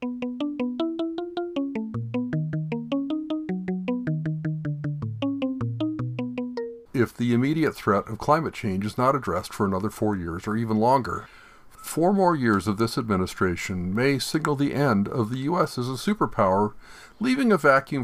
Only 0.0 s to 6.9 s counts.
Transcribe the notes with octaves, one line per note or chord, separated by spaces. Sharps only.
B3
B3
D4
B3
E4
E4
F4
F4
C#4
A3
A#2
B3
D#3
D#3
A#3
C#4
D#4
D#4
F#3
F#3
B3
D#3
D#3
D#3
D3
D3
A2
C#4
C4
A#2
D#4
B2
B3
B3
A#4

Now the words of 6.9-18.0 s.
if the immediate threat of climate change is not addressed for another four years or even longer. Four more years of this administration may signal the end of the U.S. as a superpower, leaving a vacuum